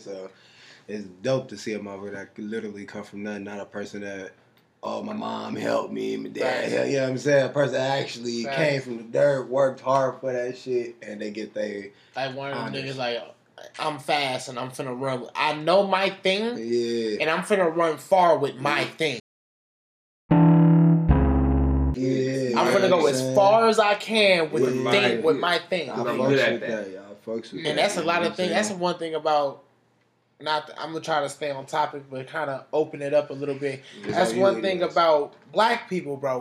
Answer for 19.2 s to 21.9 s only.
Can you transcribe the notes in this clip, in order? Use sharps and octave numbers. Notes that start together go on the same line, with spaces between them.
E3 D4
C#2 C#3 C4